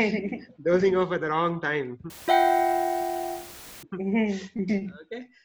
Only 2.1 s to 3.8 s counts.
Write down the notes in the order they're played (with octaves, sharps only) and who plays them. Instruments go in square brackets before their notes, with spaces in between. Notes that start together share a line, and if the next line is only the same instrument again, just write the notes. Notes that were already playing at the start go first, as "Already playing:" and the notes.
[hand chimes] F4 E5 F#5 G5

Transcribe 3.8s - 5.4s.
Okay.